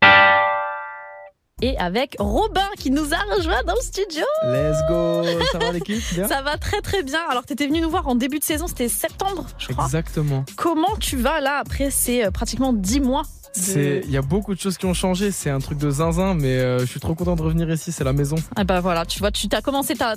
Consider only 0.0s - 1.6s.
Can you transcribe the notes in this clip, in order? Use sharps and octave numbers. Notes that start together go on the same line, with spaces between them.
D5 F5 G5 A5 B5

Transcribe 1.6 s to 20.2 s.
et avec Robin qui nous a rejoint dans le studio. Let's go Ça va l'équipe? Bien? Ça va très très bien. Alors t'étais venu nous voir en début de saison, c'était septembre, je crois. Exactement. Comment tu vas là après ces euh, pratiquement 10 mois? De- il y a beaucoup de choses qui ont changé. C'est un truc de zinzin, mais euh, je suis trop content de revenir ici. C'est la maison. Ah bah voilà, tu vois, tu as commencé ta,